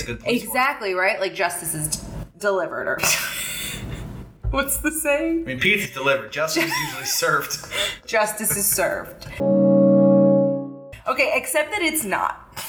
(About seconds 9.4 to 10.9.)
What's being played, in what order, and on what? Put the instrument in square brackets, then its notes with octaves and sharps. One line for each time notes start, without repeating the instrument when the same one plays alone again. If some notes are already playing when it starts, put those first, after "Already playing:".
Already playing: [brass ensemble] C#3 G3 A#3 C#4 D#4 C#5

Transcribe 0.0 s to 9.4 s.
Good. Exactly, right? Like justice is d- delivered or What's the saying? I mean, pizza's delivered. Justice is usually served. Justice is served.